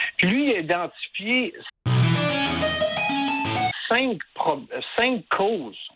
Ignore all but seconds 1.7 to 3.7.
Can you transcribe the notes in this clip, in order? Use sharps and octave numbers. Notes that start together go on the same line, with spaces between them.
B1
E3
D4
C#4
E2
D#5
E5
G#5
C#4
A5
A2
F#5